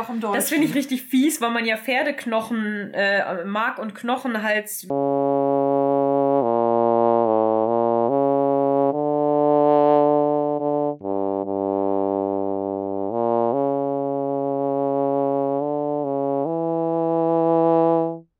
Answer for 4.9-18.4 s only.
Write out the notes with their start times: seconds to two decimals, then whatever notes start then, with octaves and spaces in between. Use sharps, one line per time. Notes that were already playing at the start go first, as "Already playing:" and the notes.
Already playing: C#3
6.43 A#2
7.26 A2
7.67 A#2
8.09 C#3
8.93 D3
10.60 D3
11.03 G2
11.45 G2
13.12 A#2
13.53 C#3
15.62 D3
16.04 C#3
16.46 E3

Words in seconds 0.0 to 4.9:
auch im Deutschen. Das finde ich richtig fies, weil man ja Pferdeknochen, äh, Mark und Knochenhals